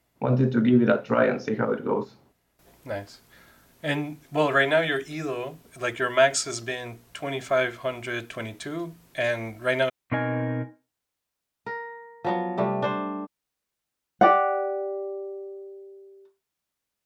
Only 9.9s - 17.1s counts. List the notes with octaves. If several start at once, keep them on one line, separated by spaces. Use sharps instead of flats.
B2 C4 D#4 A#4 D#5 G#5
A#4
F3 F#3 B3
C3 G3 A3
D4 C5
G4 D5 F#5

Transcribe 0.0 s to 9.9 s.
wanted to give it a try and see how it goes. Nice. And well, right now your elo, like your max has been 2522 and right now